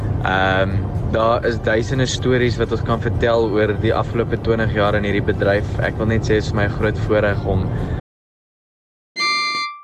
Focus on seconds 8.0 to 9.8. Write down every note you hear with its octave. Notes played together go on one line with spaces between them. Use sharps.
D6 C7